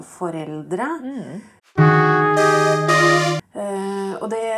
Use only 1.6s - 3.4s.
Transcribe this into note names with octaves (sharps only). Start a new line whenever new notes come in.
D#3 F#4 G#4
G4 D#5
F4 D5 D#5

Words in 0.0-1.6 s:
foreldre. Mm.